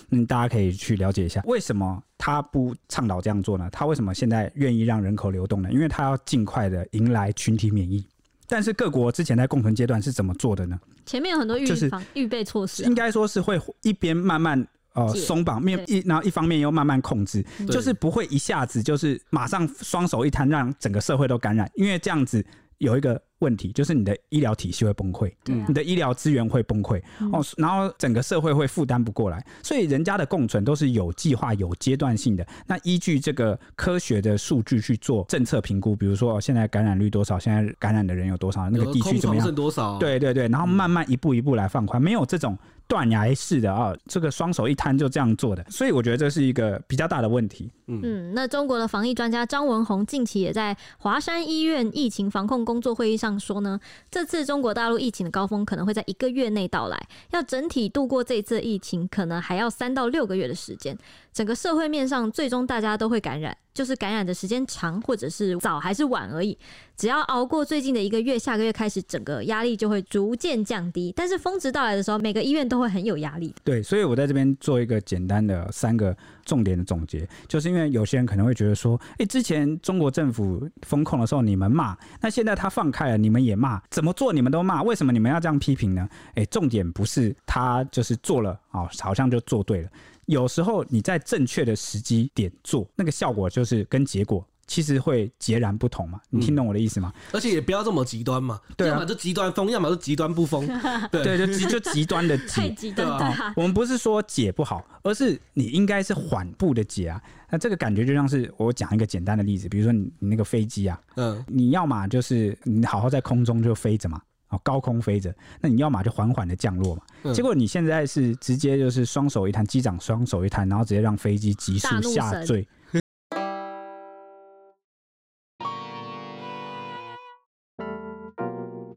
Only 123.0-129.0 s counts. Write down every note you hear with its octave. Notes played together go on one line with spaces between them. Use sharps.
G3 E4
D3 G3 B3 F4 A#4 A#5 C#6
B4
E2 G3 A3 A4 B5 F6
B2 F#3 A#3 F4 G4 A#4